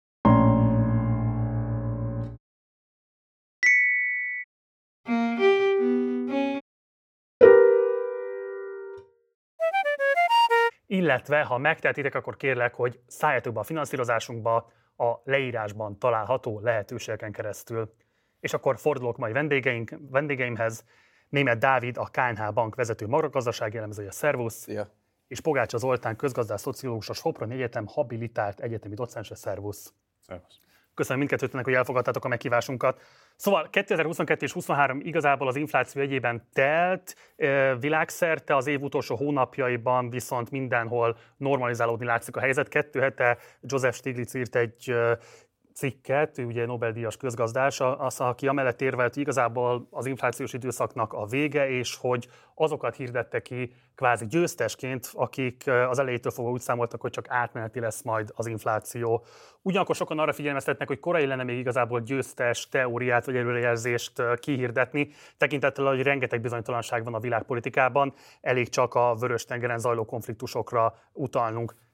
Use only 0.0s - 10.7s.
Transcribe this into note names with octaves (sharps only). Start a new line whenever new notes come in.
A#1 A2 C#4 D5 A#5 C6
B6 C#7
A#3
G4
B3
C#4
G4 A#4 B4
E5
G5
D5
C#5
F5
A#5
A#4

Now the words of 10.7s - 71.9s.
illetve ha megtehetitek, akkor kérlek, hogy szálljatok be a finanszírozásunkba a leírásban található lehetőségeken keresztül. És akkor fordulok mai vendégeink, vendégeimhez, Német Dávid, a KNH Bank vezető makrogazdasági elemzője, szervusz! Szia! És Pogácsa Zoltán, közgazdás szociológus, a Sopron Egyetem habilitált egyetemi docense, szervusz! Szervusz! Köszönöm mindkettőtnek, hogy elfogadtátok a meghívásunkat. Szóval 2022 és 2023 igazából az infláció egyében telt, világszerte az év utolsó hónapjaiban viszont mindenhol normalizálódni látszik a helyzet. Kettő hete Joseph Stiglitz írt egy cikket, ő ugye Nobel-díjas közgazdás, az, aki amellett érvelt, hogy igazából az inflációs időszaknak a vége, és hogy azokat hirdette ki kvázi győztesként, akik az elejétől fogva úgy számoltak, hogy csak átmeneti lesz majd az infláció. Ugyanakkor sokan arra figyelmeztetnek, hogy korai lenne még igazából győztes teóriát vagy előrejelzést kihirdetni, tekintettel, hogy rengeteg bizonytalanság van a világpolitikában, elég csak a vörös tengeren zajló konfliktusokra utalnunk.